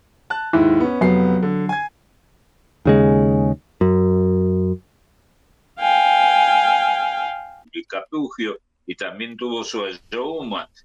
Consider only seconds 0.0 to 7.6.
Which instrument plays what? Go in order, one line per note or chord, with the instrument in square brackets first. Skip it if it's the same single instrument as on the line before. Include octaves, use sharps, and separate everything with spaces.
[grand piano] A5 F#6
[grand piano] D#2 G#2 [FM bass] E4
[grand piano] B3 C#4
[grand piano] F1 B3 C7 [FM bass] F#3
[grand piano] D3
G#5 G#6
[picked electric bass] D#2 C#3 G#3
F#2
[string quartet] F5 G5 G#5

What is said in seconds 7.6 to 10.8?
bicapugio y también tuvo su ayoma,